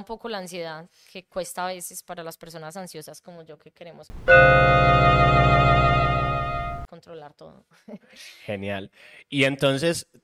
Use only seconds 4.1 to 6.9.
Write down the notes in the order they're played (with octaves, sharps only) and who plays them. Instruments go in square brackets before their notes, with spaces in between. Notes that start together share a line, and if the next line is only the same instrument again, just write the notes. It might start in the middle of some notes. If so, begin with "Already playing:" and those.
[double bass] B1 C#3 [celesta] C5 F#6 E7 [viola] D#5 F5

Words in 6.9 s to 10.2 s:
controlar todo. Genial. Y entonces,